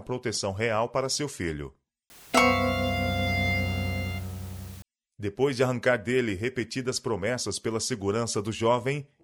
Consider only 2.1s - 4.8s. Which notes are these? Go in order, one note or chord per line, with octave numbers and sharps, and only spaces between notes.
C2 F#2 B3 C5 E5 F5 C#6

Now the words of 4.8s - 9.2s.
Depois de arrancar dele repetidas promessas pela segurança do jovem,